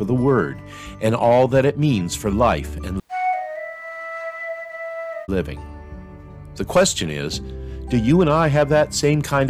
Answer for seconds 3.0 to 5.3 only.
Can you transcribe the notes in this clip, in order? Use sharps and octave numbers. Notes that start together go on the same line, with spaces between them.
F#5
D#5
E5
E5
D#5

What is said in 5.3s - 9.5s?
living. The question is do you and I have that same kind